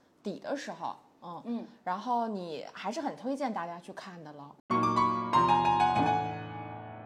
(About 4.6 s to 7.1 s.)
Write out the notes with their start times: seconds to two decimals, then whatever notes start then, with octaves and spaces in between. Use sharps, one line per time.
4.70 A#2 F#3 A#3 D#4 C#6
4.83 D6
4.96 B5 C#6
5.32 E2 C3 F3 A#5 C6
5.48 G#5 A#5
5.65 G#5 A#5
5.80 F#5 G#5
5.95 A2 E3 A3 D4 F#5 G#5
6.06 F#5 G#5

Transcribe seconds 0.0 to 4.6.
底的时候，嗯嗯，然后你还是很推荐大家去看的了。